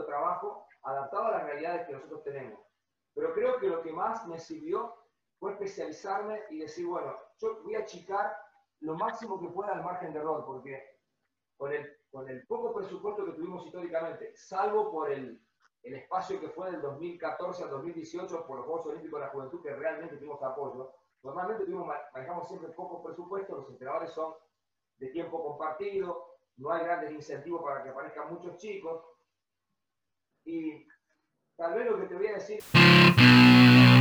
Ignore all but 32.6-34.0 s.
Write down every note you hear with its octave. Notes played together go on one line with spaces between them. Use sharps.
C#2 F3
B1 B2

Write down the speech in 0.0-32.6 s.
de trabajo adaptado a las realidades que nosotros tenemos. Pero creo que lo que más me sirvió fue especializarme y decir, bueno, yo voy a achicar lo máximo que pueda al margen de error, porque con el, con el poco presupuesto que tuvimos históricamente, salvo por el, el espacio que fue del 2014 al 2018 por los Juegos Olímpicos de la Juventud, que realmente tuvimos apoyo, normalmente tuvimos, manejamos siempre pocos presupuestos, los entrenadores son de tiempo compartido, no hay grandes incentivos para que aparezcan muchos chicos. Y tal vez lo que te voy a decir